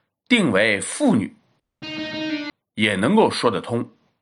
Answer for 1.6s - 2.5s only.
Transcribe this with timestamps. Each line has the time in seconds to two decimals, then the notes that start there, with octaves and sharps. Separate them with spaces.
1.83 D#4
1.99 D#4
2.14 D#4
2.30 D4